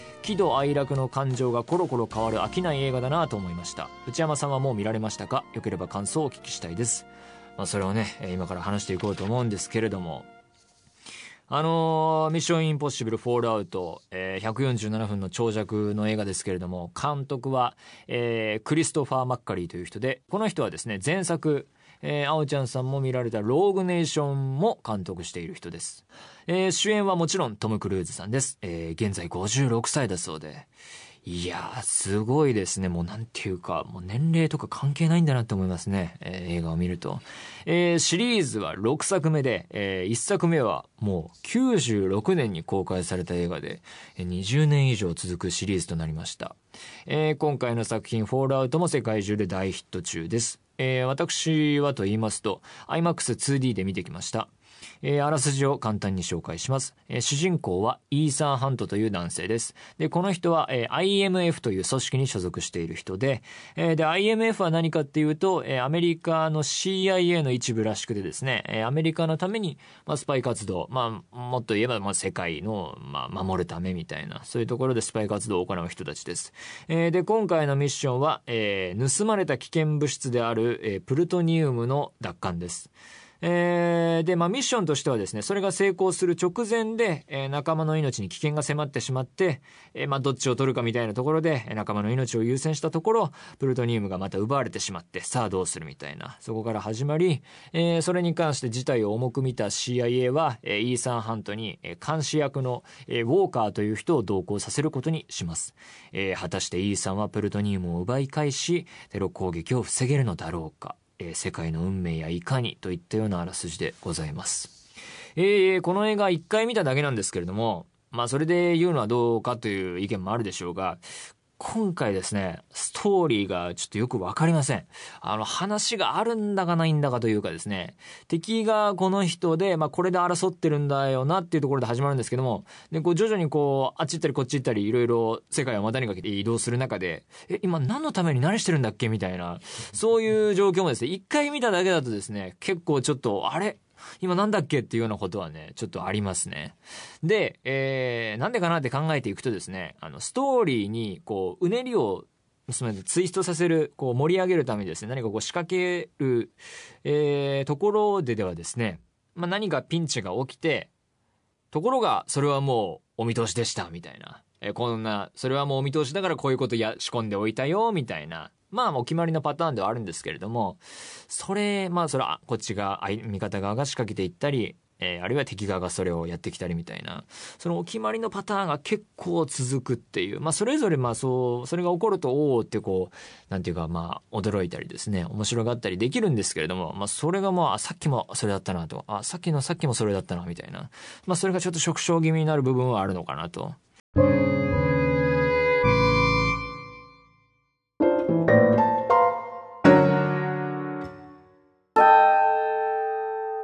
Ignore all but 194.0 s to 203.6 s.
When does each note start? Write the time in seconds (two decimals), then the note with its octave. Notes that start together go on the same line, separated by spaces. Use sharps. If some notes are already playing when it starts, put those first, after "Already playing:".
194.16 G2 A#2 C#3 D4 G#4 C5 C#5
194.72 D#2 C#3 B4
195.84 A1 A2 C#3 C6 D6
198.00 D4 D#4 F4 C5
198.29 E3
198.48 A#1 A2 B4 C5 D5 A#6
198.74 C5 A5
199.09 B4 F5 A#5 C6
199.84 D3 F#3 F#4 A#4 C#5
201.96 A4 D#5 G5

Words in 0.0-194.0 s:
喜怒哀楽の感情がコロコロ変わる飽きない映画だなと思いました。内山さんはもう見られましたか？よければ感想をお聞きしたいです。まあそれをねえー今から話していこうと思うんですけれども あのーミッションインポッシブルフォールアウト、えー147分の長尺の映画ですけれども、監督は、えークリストファー・マッカリーという人で、この人はですね、前作、えー、青ちゃんさんも見られたローグネーションも監督している人です。えー、主演はもちろんトム・クルーズさんです。えー、現在56歳だそうで。いやー、すごいですね。もうなんていうか、もう年齢とか関係ないんだなって思いますね。えー、映画を見ると。えー、シリーズは6作目で、えー、1作目はもう96年に公開された映画で、20年以上続くシリーズとなりました。えー、今回の作品、フォールアウトも世界中で大ヒット中です。えー、私はと言いますと、IMAX2D で見てきました。えー、あらすじを簡単に紹介します。えー、主人公はイーサー・ハントという男性です。で、この人は、えー、IMF という組織に所属している人で、えー、で、IMF は何かっていうと、えー、アメリカの CIA の一部らしくてですね、えー、アメリカのために、まあ、スパイ活動、まあ、もっと言えば、まあ、世界の、まあ、守るためみたいな、そういうところでスパイ活動を行う人たちです。えー、で、今回のミッションは、えー、盗まれた危険物質である、えー、プルトニウムの奪還です。えー、で、まあ、ミッションとしてはですね、それが成功する直前で、えー、仲間の命に危険が迫ってしまって、えー、まあ、どっちを取るかみたいなところで、仲間の命を優先したところ、プルトニウムがまた奪われてしまって、さあどうするみたいな、そこから始まり、えー、それに関して事態を重く見た CIA は、えー、イーサン・ハントに、えー、監視役の、えー、ウォーカーという人を同行させることにします。えー、果たしてイーサンはプルトニウムを奪い返し、テロ攻撃を防げるのだろうか。えー、世界の運命やいかにといったようなあらすじでございます。えー、この映画一回見ただけなんですけれども、まあそれで言うのはどうかという意見もあるでしょうが、今回ですね、ストーリーがちょっとよくわかりません。あの、話があるんだかないんだかというかですね、敵がこの人で、まあ、これで争ってるんだよなっていうところで始まるんですけども、で、こう、徐々にこう、あっち行ったりこっち行ったり、いろいろ世界を股にかけて移動する中で、え、今何のために何してるんだっけみたいな、そういう状況もですね、一回見ただけだとですね、結構ちょっと、あれ？今なんだっけっていうようなことはね、ちょっとありますね。で、えー、なんでかなって考えていくとですね、あの、ストーリーに、こう、うねりをすみません、ツイストさせる、こう盛り上げるためにですね、何かこう仕掛ける、えー、ところでではですね、まあ、何かピンチが起きて、ところが、それはもうお見通しでした、みたいな。え、こんな、それはもうお見通しだからこういうことや、仕込んでおいたよ、みたいな。まあ、もう決まりのパターンではあるんですけれども、それ、まあ、それは、こっちが、味方側が仕掛けていったり、えー、あるいは敵側がそれをやってきたりみたいな、そのお決まりのパターンが結構続くっていう、まあそれぞれまあそう、それが起こると、おおってこう、なんていうかまあ驚いたりですね、面白がったりできるんですけれども、まあそれがまあさっきもそれだったなと、あ、さっきのさっきもそれだったなみたいな、まあそれがちょっと縮小気味になる部分はあるのかなと。